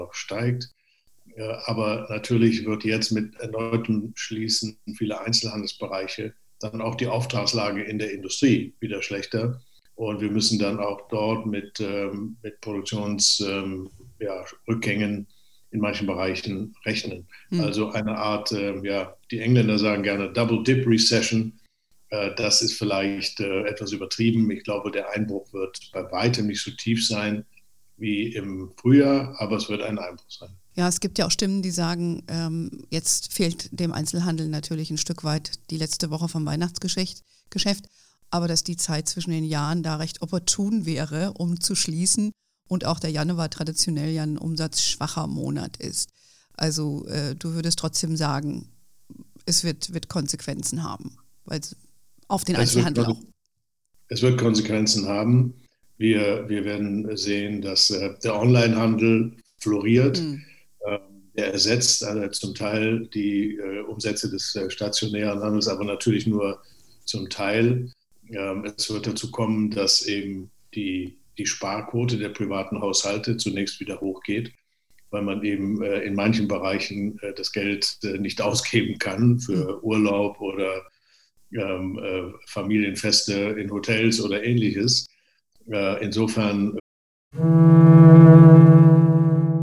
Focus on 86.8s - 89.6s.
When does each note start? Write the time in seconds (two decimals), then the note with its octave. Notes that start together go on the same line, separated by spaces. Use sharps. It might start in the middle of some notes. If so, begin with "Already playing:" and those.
87.37 D3 E3